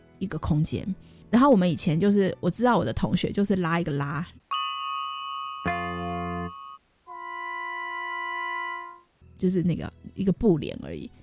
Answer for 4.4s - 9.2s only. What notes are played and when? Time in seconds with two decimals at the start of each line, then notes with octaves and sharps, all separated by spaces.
4.51 C#6 D#6 F#7
5.66 F2 F4 F5
7.09 F4 B5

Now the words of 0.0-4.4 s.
一个空间。然后我们以前就是，我知道我的同学就是拉一个拉，